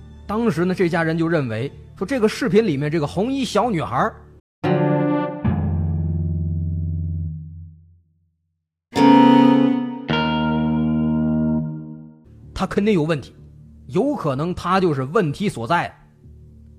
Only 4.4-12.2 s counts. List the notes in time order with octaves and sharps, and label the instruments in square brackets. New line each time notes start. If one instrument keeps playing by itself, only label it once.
[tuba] D3 [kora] F3 F#3 C4 [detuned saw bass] D4
[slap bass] F2 D#3 G#3
[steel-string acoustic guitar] C#3 A3 C4 [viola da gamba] B3 [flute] A#5
[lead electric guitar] D#2 A#4